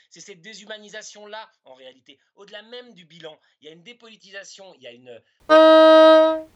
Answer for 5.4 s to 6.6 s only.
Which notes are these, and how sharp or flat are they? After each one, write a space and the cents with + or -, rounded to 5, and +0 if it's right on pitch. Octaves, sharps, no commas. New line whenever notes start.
D#4 +35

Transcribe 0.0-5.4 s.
C'est cette déshumanisation-là, en réalité. Au-delà même du bilan, il y a une dépolitisation, il y a une